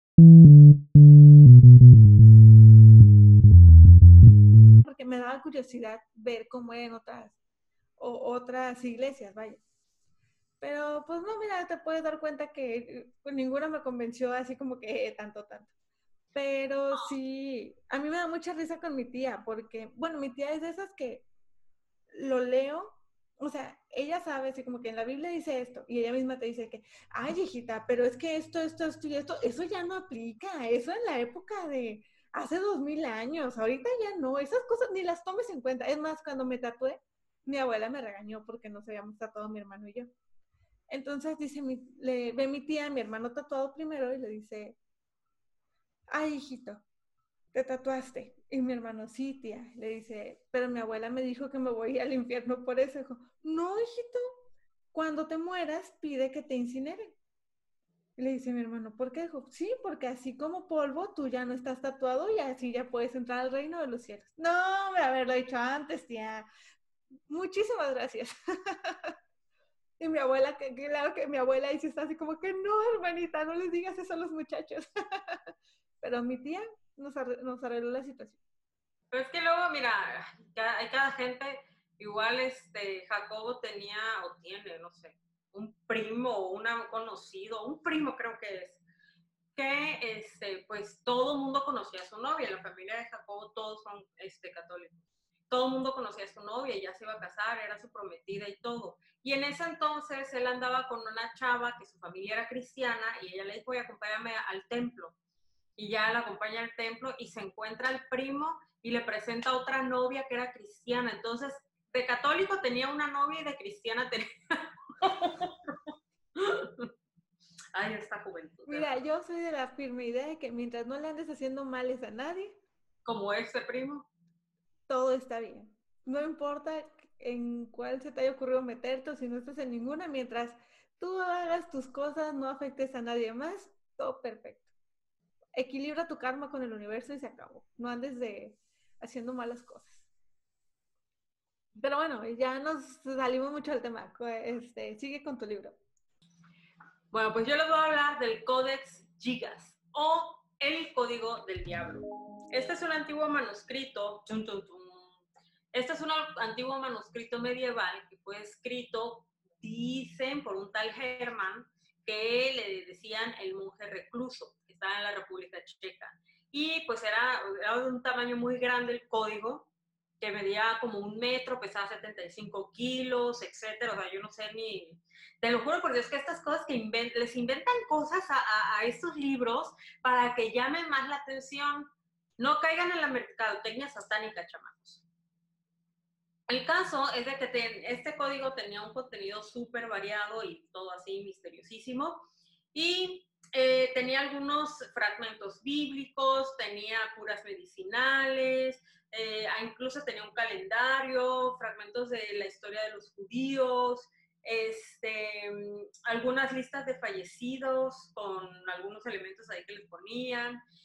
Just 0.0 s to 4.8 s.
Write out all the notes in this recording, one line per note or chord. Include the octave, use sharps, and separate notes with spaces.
E3
D3
D3
B2
B2
B2
A2
G#2
A2
G#2
G#2
F2
E2
F2
F2
A2
G#2
A2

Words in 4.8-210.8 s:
porque me daba curiosidad ver cómo eran otras, o, otras iglesias, vaya. Pero pues no, mira, te puedes dar cuenta que pues, ninguna me convenció así como que tanto, tanto. Pero sí, a mí me da mucha risa con mi tía, porque, bueno, mi tía es de esas que lo leo o sea, ella sabe, así como que en la Biblia dice esto, y ella misma te dice que, ay, hijita, pero es que esto, esto, esto y esto, eso ya no aplica, eso en la época de hace dos mil años, ahorita ya no, esas cosas ni las tomes en cuenta. Es más, cuando me tatué, mi abuela me regañó porque no se habíamos tatuado mi hermano y yo. Entonces dice, mi, le, ve mi tía, mi hermano tatuado primero, y le dice, ay, hijito, te tatuaste. Y mi hermano, sí, tía, le dice, pero mi abuela me dijo que me voy al infierno por eso. Dijo, no, hijito, cuando te mueras, pide que te incineren. Y le dice mi hermano, ¿por qué? Dijo, sí, porque así como polvo, tú ya no estás tatuado y así ya puedes entrar al reino de los cielos. No, me haberlo dicho antes, tía. Muchísimas gracias. y mi abuela, que claro que mi abuela dice, está así como que no, hermanita, no les digas eso a los muchachos. Pero mi tía nos, nos arregló la situación. Pero es que luego, mira, hay cada gente, igual este, Jacobo tenía o tiene, no sé, un primo o un conocido, un primo creo que es, que este, pues todo el mundo conocía a su novia, la familia de Jacobo todos son este, católicos. Todo el mundo conocía a su novia, ya se iba a casar, era su prometida y todo. Y en ese entonces él andaba con una chava que su familia era cristiana y ella le dijo, oye, acompáñame al templo. Y ya la acompaña al templo y se encuentra el primo y le presenta a otra novia que era cristiana. Entonces, de católico tenía una novia y de cristiana tenía Ay, esta juventud. Mira, yo soy de la firme idea de que mientras no le andes haciendo males a nadie, como este primo, todo está bien. No importa en cuál se te haya ocurrido meterte o si no estás en ninguna, mientras tú hagas tus cosas, no afectes a nadie más, todo perfecto. Equilibra tu karma con el universo y se acabó. No andes de haciendo malas cosas. Pero bueno, ya nos salimos mucho del tema. Este, sigue con tu libro. Bueno, pues yo les voy a hablar del Codex Gigas o el Código del Diablo. Este es un antiguo manuscrito. Este es un antiguo manuscrito medieval que fue escrito, dicen, por un tal Germán, que le decían el monje recluso, que estaba en la República Checa. Y pues era, era de un tamaño muy grande el código, que medía como un metro, pesaba 75 kilos, etcétera. O sea, yo no sé ni. Te lo juro por Dios que estas cosas que les inventan cosas a, estos libros para que llamen más la atención. No caigan en la mercadotecnia satánica, chamacos. El caso es de que este código tenía un contenido súper variado y todo así misteriosísimo. Y eh, tenía algunos fragmentos bíblicos, tenía curas medicinales, eh, incluso tenía un calendario, fragmentos de la historia de los judíos, este, algunas listas de fallecidos con algunos elementos ahí que les ponían.